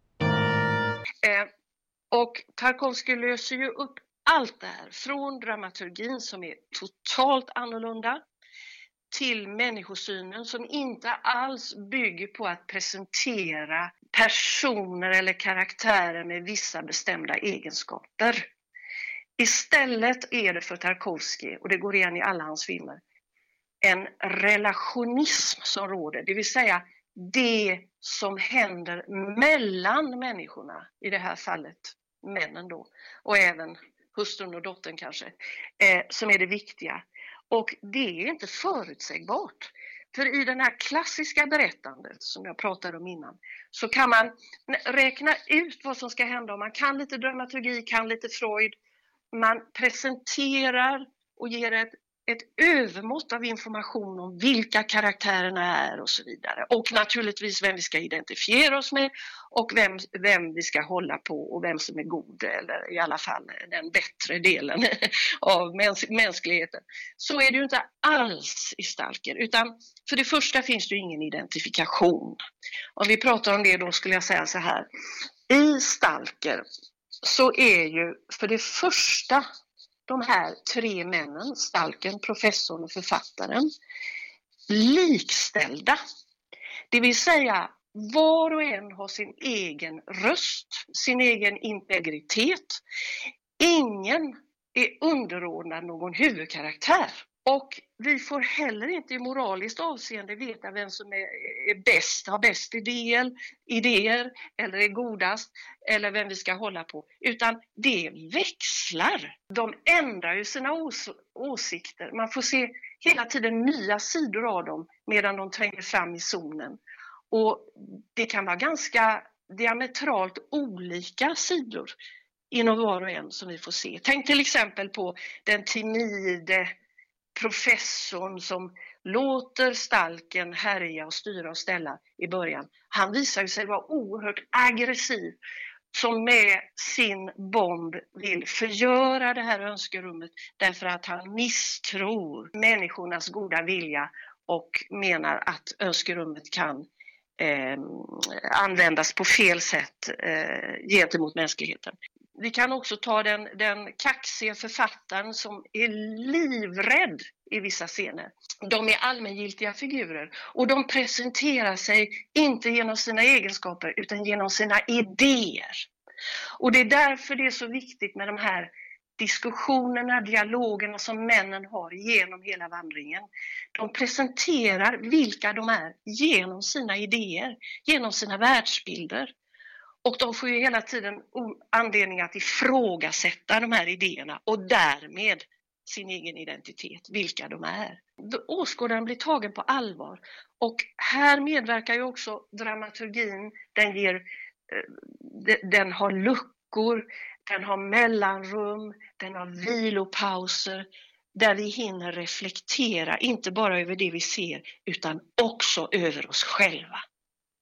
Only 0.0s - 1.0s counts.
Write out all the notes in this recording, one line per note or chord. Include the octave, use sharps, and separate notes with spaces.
G#1 A2 D#3 A#4 D5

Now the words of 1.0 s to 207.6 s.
Eh, och Tarkovsky löser ju upp allt det här från dramaturgin som är totalt annorlunda till människosynen som inte alls bygger på att presentera personer eller karaktärer med vissa bestämda egenskaper. Istället är det för Tarkovsky, och det går igen i alla hans filmer, en relationism som råder, det vill säga det som händer mellan människorna, i det här fallet männen då, och även hustrun och dottern kanske, eh, som är det viktiga. Och det är inte förutsägbart. För i det här klassiska berättandet som jag pratade om innan så kan man räkna ut vad som ska hända om man kan lite dramaturgi, kan lite Freud. Man presenterar och ger ett ett övermått av information om vilka karaktärerna är och så vidare. Och naturligtvis vem vi ska identifiera oss med och vem, vem vi ska hålla på och vem som är god eller i alla fall den bättre delen av mäns mänskligheten. Så är det ju inte alls i Stalker utan för det första finns det ju ingen identifikation. Om vi pratar om det då skulle jag säga så här. I Stalker så är ju för det första de här tre männen, Stalken, professorn och författaren, likställda. Det vill säga var och en har sin egen röst, sin egen integritet. Ingen är underordnad någon huvudkaraktär. Och vi får heller inte i moraliskt avseende veta vem som är, är bäst, har bäst idéer, idéer eller är godast eller vem vi ska hålla på. Utan det växlar. De ändrar ju sina ås åsikter. Man får se hela tiden nya sidor av dem medan de tränger fram i zonen. Och det kan vara ganska diametralt olika sidor inom var och en som vi får se. Tänk till exempel på den timide professorn som låter stalken härja och styra och ställa i början. Han visar sig vara oerhört aggressiv som med sin bomb vill förgöra det här önskerummet därför att han misstror människornas goda vilja och menar att önskerummet kan eh, användas på fel sätt eh, gentemot mänskligheten. Vi kan också ta den, den kaxiga författaren som är livrädd i vissa scener. De är allmängiltiga figurer och de presenterar sig inte genom sina egenskaper utan genom sina idéer. Och det är därför det är så viktigt med de här diskussionerna, dialogerna som männen har genom hela vandringen. De presenterar vilka de är genom sina idéer, genom sina världsbilder. Och de får ju hela tiden anledning att ifrågasätta de här idéerna och därmed sin egen identitet, vilka de är. Åskådaren blir tagen på allvar och här medverkar ju också dramaturgin. Den, ger, eh, den har luckor, den har mellanrum, den har vilopauser där vi hinner reflektera, inte bara över det vi ser utan också över oss själva.